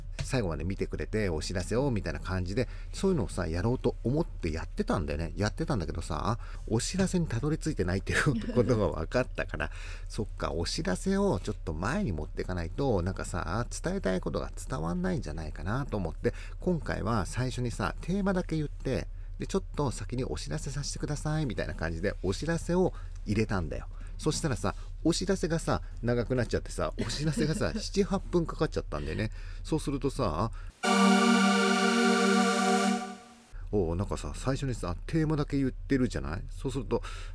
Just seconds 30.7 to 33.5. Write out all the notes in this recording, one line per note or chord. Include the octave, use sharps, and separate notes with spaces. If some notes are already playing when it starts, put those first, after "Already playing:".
G3 A#3 F#5 D6 F6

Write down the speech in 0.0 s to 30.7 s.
最後まで見てくれてお知らせをみたいな感じでそういうのをさやろうと思ってやってたんだよね。やってたんだけどさお知らせにたどり着いてないっていう ことが分かったからそっかお知らせをちょっと前に持っていかないとなんかさ伝えたいことが伝わんないんじゃないかなと思って今回は最初にさテーマだけ言ってでちょっと先にお知らせさせてくださいみたいな感じでお知らせを入れたんだよ。そしたらさお知らせがさ長くなっちゃってさお知らせがさ 78分かかっちゃったんでね そうするとさ